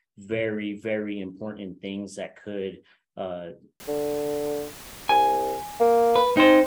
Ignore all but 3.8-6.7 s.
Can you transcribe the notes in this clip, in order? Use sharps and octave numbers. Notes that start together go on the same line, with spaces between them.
D3
C2 G#5
A#3
B4
C4 D#4 C5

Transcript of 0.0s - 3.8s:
very, very important things that could uh,